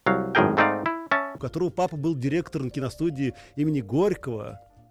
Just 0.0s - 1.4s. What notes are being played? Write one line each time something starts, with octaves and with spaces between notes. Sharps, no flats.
C2 F#3 F5
G#1 F#2 A2 G#4 A#4 G5
G#2 A3 C4 D#4 D5 F5
E4
C#4 E5 A5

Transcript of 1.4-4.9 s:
которого папа был директором киностудии имени Горького.